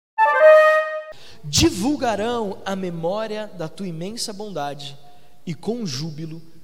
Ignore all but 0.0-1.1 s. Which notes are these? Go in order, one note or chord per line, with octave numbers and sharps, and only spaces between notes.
A5
D5
C5
D#5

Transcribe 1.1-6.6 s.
Divulgarão a memória da tua imensa bondade, e com júbilo